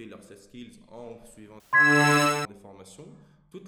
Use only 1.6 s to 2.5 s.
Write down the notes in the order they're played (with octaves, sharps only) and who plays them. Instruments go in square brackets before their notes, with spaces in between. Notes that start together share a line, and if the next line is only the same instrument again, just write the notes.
[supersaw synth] D3 E6 [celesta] C6 G#6 B6